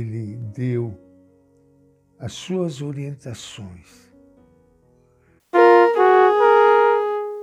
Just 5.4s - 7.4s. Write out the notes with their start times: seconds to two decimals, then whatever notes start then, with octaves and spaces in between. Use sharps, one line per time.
5.54 F4 A#4
5.98 F#4 G#4
6.40 A#4